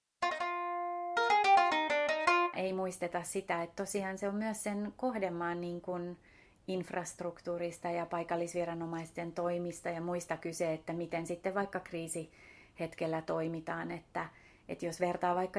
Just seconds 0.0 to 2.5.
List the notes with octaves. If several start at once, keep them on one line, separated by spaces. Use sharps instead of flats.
F4
D#4
F4
A#4
G#4
G4
F4
D#4
D4
D#4
F4